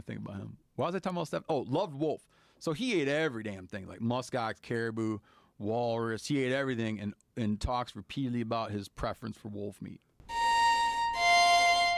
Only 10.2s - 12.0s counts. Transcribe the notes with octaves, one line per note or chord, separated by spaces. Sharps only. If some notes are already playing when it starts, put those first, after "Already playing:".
A#5
F5 C6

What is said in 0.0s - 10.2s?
I think about him. Why was I talking about stuff? Oh, loved wolf. So he ate every damn thing, like muskox, caribou, walrus. He ate everything, and and talks repeatedly about his preference for wolf meat.